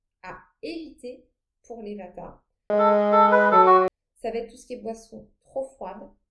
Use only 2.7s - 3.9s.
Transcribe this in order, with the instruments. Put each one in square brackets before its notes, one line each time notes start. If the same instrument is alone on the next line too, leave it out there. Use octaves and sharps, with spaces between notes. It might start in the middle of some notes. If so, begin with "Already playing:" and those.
Already playing: [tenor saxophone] G#3
[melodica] A4
A4
B4
[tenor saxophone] F#3 [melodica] A4
[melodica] F#4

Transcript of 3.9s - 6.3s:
Ça va être tout ce qui est boisson trop froide,